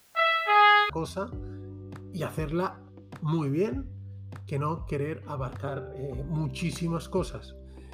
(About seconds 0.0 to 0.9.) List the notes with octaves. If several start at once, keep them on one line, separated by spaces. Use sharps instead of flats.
E5
G#4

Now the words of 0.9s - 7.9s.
cosa y hacerla muy bien que no querer abarcar eh, muchísimas cosas.